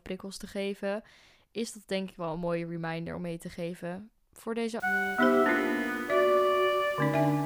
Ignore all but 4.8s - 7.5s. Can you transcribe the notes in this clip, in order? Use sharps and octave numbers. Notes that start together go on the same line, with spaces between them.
G3 F#5
B3 D#4 G4 C5 E5
A#3 B3 D4 F4
F#4 D5 E5
D3 A3 C#4 D#4
D4 E5 G#5